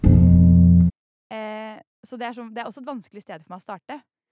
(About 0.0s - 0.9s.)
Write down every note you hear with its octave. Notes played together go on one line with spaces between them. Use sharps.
F2 B2